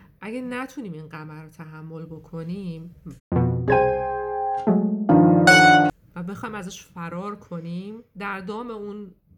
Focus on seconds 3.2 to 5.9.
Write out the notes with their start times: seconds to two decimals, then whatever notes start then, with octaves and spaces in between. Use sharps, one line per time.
3.32 F2 B2
3.68 C2 G#4 C5 G5 G#6 D#7
4.67 F#3 G#3 A3
5.09 G2 D#3 F3
5.47 A4 C#5 F#5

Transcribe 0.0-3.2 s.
اگه نتونیم این قمر رو تحمل بکنیم